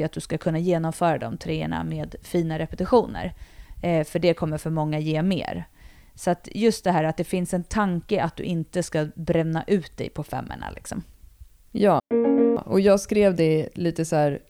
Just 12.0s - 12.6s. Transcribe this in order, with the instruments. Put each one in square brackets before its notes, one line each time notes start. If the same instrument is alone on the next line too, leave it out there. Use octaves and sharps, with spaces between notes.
[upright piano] A#3
C#4
A#3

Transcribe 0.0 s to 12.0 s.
att du ska kunna genomföra de treorna med fina repetitioner. Eh, för det kommer för många ge mer. Så att just det här att det finns en tanke att du inte ska bränna ut dig på femmorna liksom. Ja,